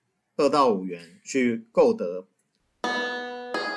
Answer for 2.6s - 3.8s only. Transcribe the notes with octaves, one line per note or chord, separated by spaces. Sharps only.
B3
G#4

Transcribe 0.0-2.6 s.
二到五元去购得